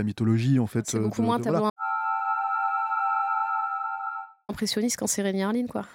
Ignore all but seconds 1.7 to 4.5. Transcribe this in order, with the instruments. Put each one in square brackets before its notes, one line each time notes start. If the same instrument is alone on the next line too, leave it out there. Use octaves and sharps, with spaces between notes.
[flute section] G5 A5 E6 F6